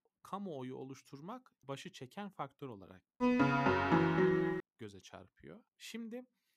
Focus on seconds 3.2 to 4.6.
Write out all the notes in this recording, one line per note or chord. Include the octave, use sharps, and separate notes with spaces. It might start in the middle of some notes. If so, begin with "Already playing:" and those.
Already playing: B3
C#3
F#2
E3
F#3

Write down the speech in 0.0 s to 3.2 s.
kamuoyu oluşturmak başı çeken faktör olarak